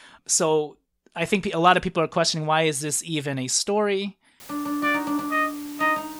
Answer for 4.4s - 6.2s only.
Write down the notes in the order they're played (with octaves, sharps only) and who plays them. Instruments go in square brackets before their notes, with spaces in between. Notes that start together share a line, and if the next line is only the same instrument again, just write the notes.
[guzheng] D4
D4
[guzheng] F#4 [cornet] D5
[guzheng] D#4
D4
D4
[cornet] D#5
[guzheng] D#4 [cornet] D#5
[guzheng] D#4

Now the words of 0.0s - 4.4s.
So I think a lot of people are questioning why is this even a story?